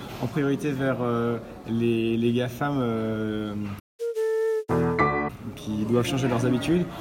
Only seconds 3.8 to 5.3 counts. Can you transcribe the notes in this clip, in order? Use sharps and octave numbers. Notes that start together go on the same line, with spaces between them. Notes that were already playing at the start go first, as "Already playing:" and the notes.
A#4
A4
E2 B2 A4
D2 D6 B6